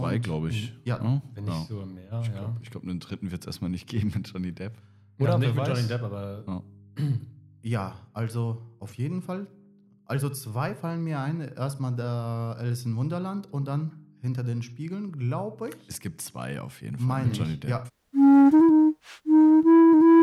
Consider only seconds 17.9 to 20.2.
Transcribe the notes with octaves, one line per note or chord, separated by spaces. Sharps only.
C#4
D#4
E4
D#4
D#4
E4
D#4
E4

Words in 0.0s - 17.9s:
Zwei, glaube ich. Ja. Wenn nicht Ja. sogar mehr, Ich ja. glaube, glaub, einen dritten wird es erstmal nicht geben mit Johnny Depp. Oder Ja, nicht mit Johnny weiß. Depp, aber Ja. Ja, also auf jeden Fall. Also zwei fallen mir ein. Erstmal der Alice in Wunderland und dann hinter den Spiegeln, glaube ich. Es gibt zwei auf jeden Fall Meine Johnny ich, Depp, ja.